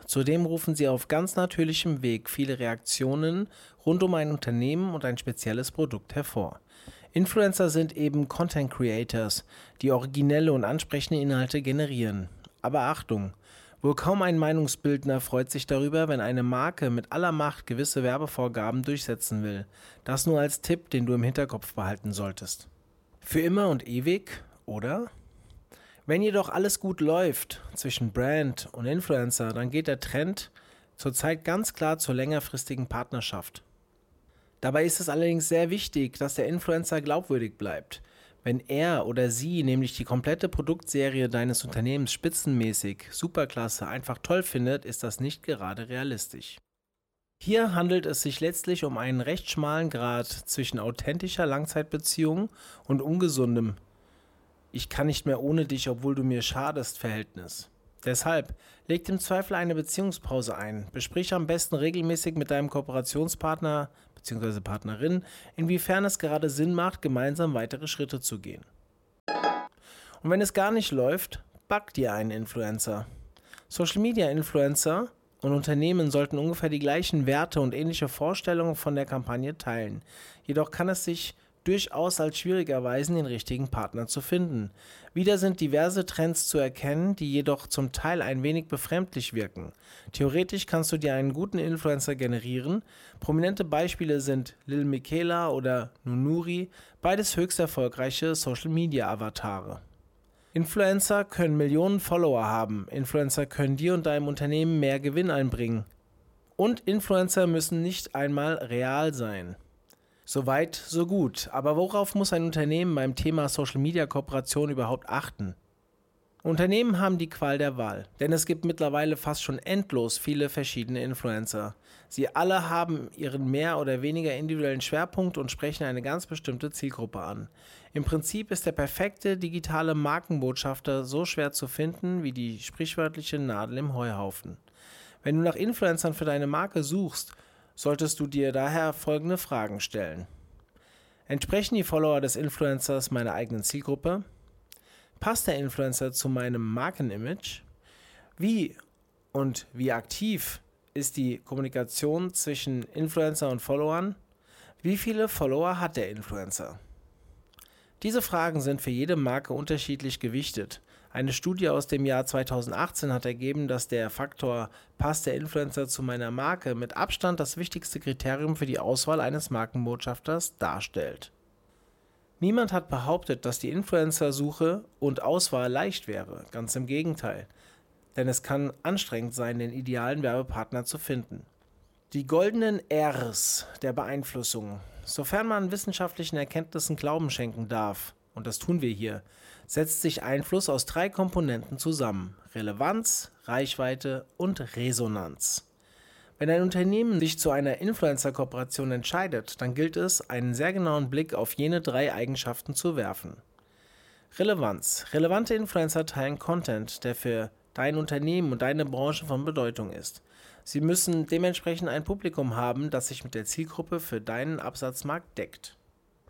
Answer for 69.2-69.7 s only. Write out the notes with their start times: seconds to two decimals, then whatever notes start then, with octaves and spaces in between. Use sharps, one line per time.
69.28 G#5
69.35 B3
69.44 G#5